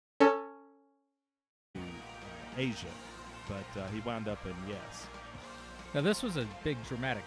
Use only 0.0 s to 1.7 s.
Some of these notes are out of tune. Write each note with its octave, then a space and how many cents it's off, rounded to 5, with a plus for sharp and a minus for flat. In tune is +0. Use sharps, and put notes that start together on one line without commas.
C#4 +0 A4 +20